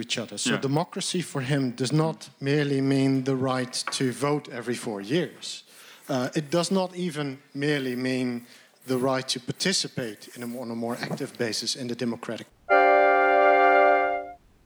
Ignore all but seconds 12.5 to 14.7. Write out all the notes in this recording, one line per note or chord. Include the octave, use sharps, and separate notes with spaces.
D4 G4 C5 D5 F5